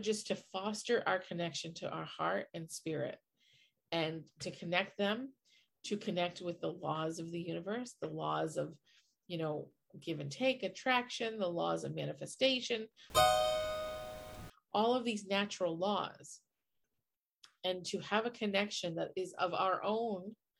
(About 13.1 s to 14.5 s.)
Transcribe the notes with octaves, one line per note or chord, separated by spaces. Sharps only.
C5 D#5 F#5